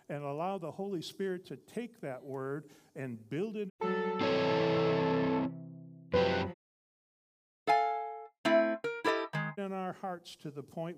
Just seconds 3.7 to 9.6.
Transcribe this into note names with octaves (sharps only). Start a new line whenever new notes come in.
F#3 G3 A4
C3 E3 C4 E4 C#5
F#2 F3 F#3 C4 G4 B4
A4 F5 G#5
A3 C4 E4
A#4
E4 G4 A4 D5 D#5
D#3 G#3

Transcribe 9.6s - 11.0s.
in our hearts to the point